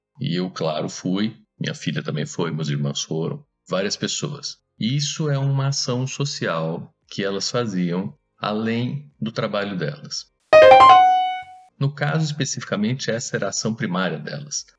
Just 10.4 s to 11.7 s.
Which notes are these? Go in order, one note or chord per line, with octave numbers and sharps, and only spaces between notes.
D#5
C5
G5
C6
F#5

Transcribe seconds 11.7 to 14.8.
No caso especificamente, essa era a ação primária delas.